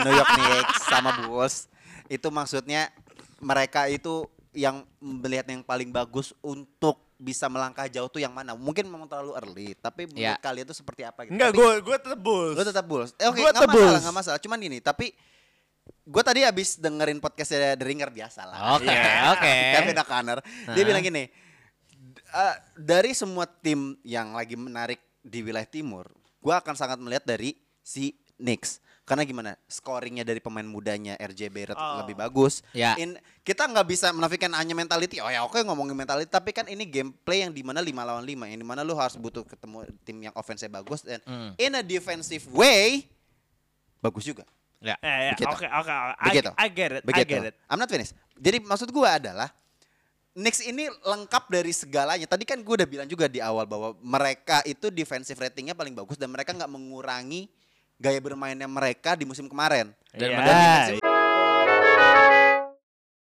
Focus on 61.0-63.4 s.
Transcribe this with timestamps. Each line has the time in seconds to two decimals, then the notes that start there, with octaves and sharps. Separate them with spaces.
61.02 F#2 E4 G#4
61.34 F#2
61.65 G#2 F#4 A4
61.81 A4 C#5
61.96 C#4 B4 D#5
62.13 A4 C#5
62.28 G#4 B4